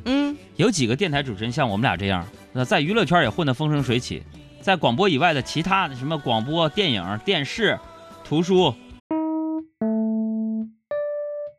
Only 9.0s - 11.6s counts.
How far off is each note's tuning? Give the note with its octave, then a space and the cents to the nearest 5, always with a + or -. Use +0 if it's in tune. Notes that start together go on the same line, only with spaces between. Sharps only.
D#4 +30
A3 +5
D5 +0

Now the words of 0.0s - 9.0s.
嗯，有几个电台主持人像我们俩这样，那在娱乐圈也混得风生水起，在广播以外的其他的什么广播、电影、电视、图书，